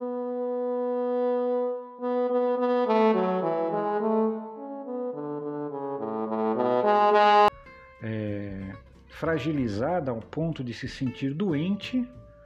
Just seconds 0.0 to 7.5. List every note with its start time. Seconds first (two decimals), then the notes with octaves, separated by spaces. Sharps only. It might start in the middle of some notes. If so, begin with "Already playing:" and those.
Already playing: B3
2.00 B3
2.30 B3
2.57 B3
2.87 A3
3.14 F#3
3.42 E3
3.71 G#3
4.00 A3
4.57 C#4
4.85 B3
5.14 D3
5.41 D3
5.70 C#3
5.98 A2
6.27 A2
6.55 B2
6.83 G#3
7.12 G#3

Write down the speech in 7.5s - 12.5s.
é, fragilizada ao ponto de se sentir doente,